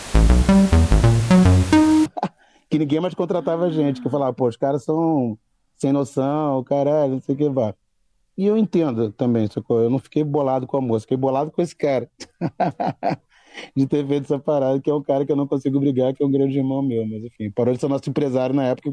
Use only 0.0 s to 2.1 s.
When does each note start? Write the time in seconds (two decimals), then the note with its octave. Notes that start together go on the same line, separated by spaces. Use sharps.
0.15 A1
0.29 B1
0.49 G3
0.72 E2
0.91 G#1
1.04 A#2
1.31 F#3
1.45 F#2
1.73 D#4